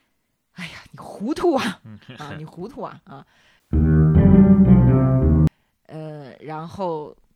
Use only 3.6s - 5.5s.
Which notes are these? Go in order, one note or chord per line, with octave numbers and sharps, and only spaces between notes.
D#2
F#1 F2 B2 G3
F#3 G3 D4
B1 F3
C3
D#2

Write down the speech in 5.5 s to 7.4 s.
呃，然后